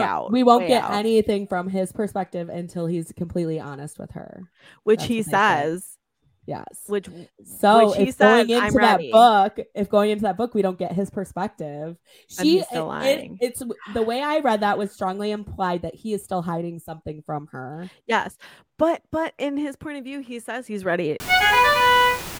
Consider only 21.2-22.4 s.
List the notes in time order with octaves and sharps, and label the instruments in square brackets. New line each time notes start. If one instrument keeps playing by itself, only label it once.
[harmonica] F#5
G#4
B4
D5
B4